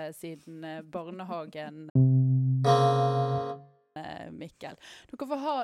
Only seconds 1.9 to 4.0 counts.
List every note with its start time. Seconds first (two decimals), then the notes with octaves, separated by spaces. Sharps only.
1.95 C3
2.65 C#3 A#3 C4